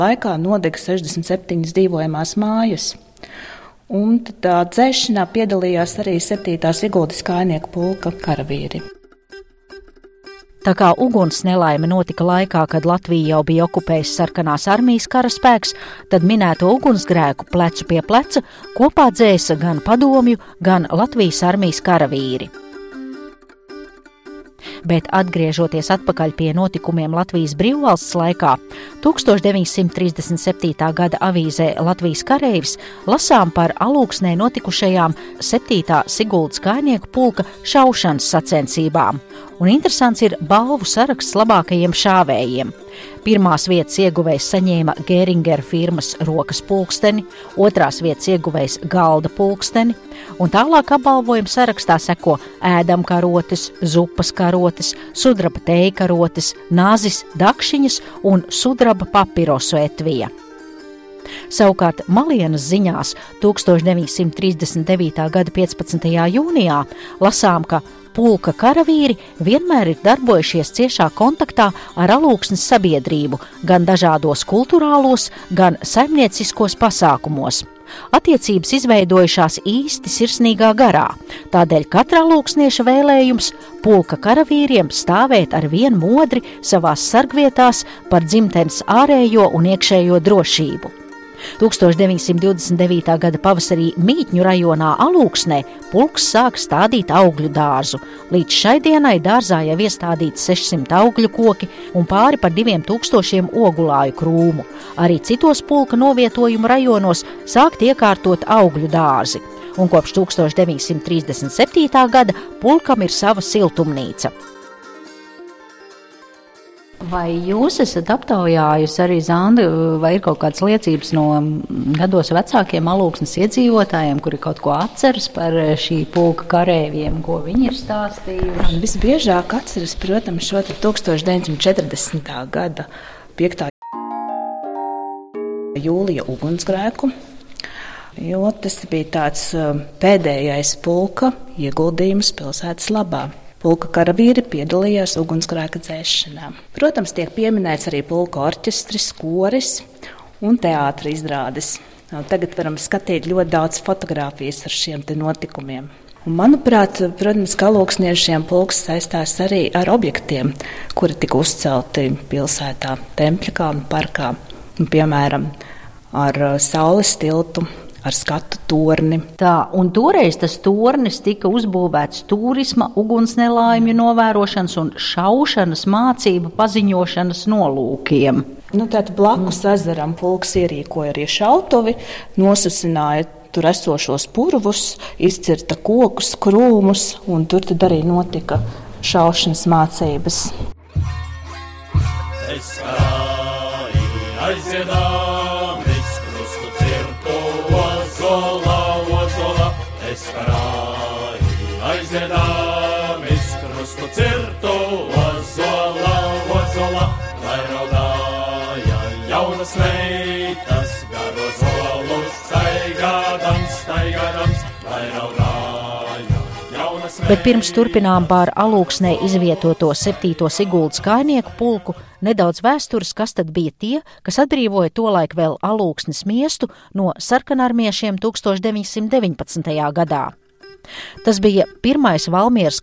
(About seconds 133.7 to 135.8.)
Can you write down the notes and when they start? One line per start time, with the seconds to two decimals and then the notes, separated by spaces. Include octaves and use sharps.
133.82 A#5
133.93 A#3 D4 F4 G#5 C6
134.11 F5 G#5
134.29 D#5 G5
134.63 D4 G4 D5 F5
134.75 G5 A#5
135.34 A#3 D#4 G#4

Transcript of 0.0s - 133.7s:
laikā nodega 67 dzīvojamās mājas. Un tā dzēšanā piedalījās arī 7. Siguldas kājnieku pulka karavīri. Tā kā uguns nelaime notika laikā, kad Latvija jau bija okupējusi sarkanās armijas karaspēks, tad minēto ugunsgrēku plecu pie pleca kopā dzēsa gan padomju, gan Latvijas armijas karavīri. Bet atgriežoties atpakaļ pie notikumiem Latvijas brīvvalsts laikā, 1937. gada avīzē Latvijas kareivis lasām par alūksnē notikušajām 7. Siguldas kainieku pulka šaušanas sacensībām, un interesants ir balvu saraksts labākajiem šāvējiem. Pirmās vietas ieguvējs saņēma Gēringera firmas rokas pulksteni, otrās vietas ieguvējs galda pulksteni, un tālāk apbalvojuma sarakstā seko ēdam karotes, zupas karotes, sudraba teika karotes, nāzis, dakšiņas un sudraba papirosu etvija. Savukārt Malienas ziņās 1939. gada 15. jūnijā lasām, ka pulka karavīri vienmēr ir darbojušies ciešā kontaktā ar alūksnes sabiedrību, gan dažādos kultūrālos, gan saimnieciskos pasākumos. Attiecības izveidojušās īsti sirsnīgā garā, tādēļ katra lūksnieša vēlējums pulka karavīriem stāvēt ar vienu modri savās sargvietās par dzimtenes ārējo un iekšējo drošību. 1929. gada pavasarī Mītņu rajonā Alūksnē pulks sāk stādīt augļu dārzu. Līdz šai dienai dārzā jau iestādīti 600 augļu koki un pāri par 2000 ogulāju krūmu. Arī citos pulka novietojumu rajonos sākt iekārtot augļu dārzi. Un kopš 1937. gada pulkam ir sava siltumnīca. Vai jūs esat aptaujājusi arī Zanda, vai ir kaut kādas liecības no gados vecākiem alūksnes iedzīvotājiem, kuri kaut ko atceras par šī pulka karēviem, ko viņi ir stāstījuši? Visbiežāk atceras, protams, šo 1940. gada 5.